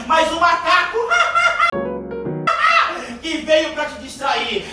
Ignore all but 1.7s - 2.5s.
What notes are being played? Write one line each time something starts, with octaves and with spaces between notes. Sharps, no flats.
C#2 C#3 F#3 A#3 C#5
B4
A#4
D#3 F#3 B3